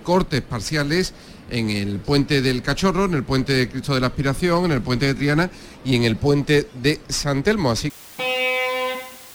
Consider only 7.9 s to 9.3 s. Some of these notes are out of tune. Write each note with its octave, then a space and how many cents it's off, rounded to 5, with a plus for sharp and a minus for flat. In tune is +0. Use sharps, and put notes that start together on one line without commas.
C4 -45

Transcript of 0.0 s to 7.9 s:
cortes parciales en el puente del Cachorro, en el puente de Cristo de la Aspiración, en el puente de Triana y en el puente de San Telmo, así